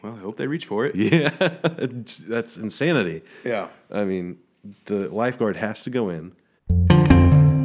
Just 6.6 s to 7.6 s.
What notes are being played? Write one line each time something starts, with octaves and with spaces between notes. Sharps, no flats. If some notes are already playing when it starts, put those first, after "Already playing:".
F2
D3 F3
F2 C4
D3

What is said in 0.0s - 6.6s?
Well, I hope they reach for it. Yeah, that's insanity. Yeah, I mean, the lifeguard has to go in,